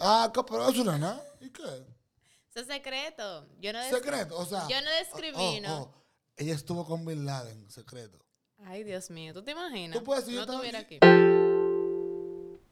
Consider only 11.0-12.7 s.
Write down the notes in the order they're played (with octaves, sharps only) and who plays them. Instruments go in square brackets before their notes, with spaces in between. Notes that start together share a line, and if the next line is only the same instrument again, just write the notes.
[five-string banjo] F3 F4 G4 A4